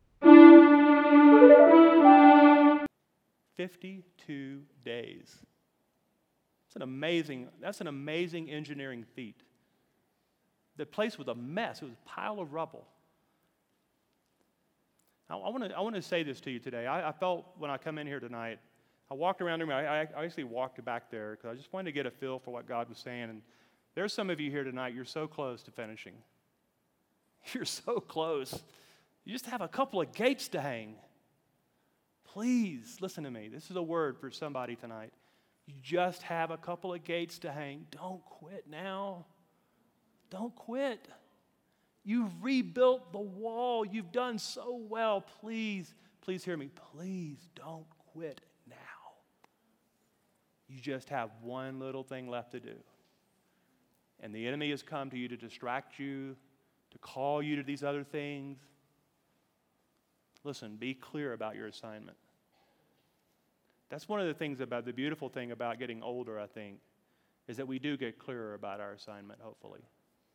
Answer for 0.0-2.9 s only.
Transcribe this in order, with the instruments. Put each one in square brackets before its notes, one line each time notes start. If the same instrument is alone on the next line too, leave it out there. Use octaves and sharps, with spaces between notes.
[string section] D4 [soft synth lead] E4
[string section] D4
[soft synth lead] A4
B4
D5
E5
[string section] E4
[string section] D4 [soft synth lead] G5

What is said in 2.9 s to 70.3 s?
52 days. That's an amazing, that's an amazing engineering feat. The place was a mess, it was a pile of rubble. Now, I want to I wanna say this to you today. I, I, felt when I come in here tonight, I walked around the room, I, I actually walked back there because I just wanted to get a feel for what God was saying. And there's some of you here tonight, you're so close to finishing. You're so close. You just have a couple of gates to hang. Please listen to me. This is a word for somebody tonight. You just have a couple of gates to hang. Don't quit now. Don't quit. You've rebuilt the wall. You've done so well. Please, please hear me. Please don't quit. You just have one little thing left to do. And the enemy has come to you to distract you, to call you to these other things. Listen, be clear about your assignment. That's one of the things about the beautiful thing about getting older, I think, is that we do get clearer about our assignment, hopefully.